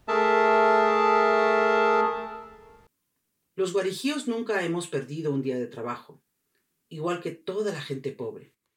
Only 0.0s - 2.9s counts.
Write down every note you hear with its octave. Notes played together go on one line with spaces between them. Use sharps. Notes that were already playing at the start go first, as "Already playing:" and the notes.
A3 G#4 A#4 E5 A5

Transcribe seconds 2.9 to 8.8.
Los guarijíos nunca hemos perdido un día de trabajo, igual que toda la gente pobre,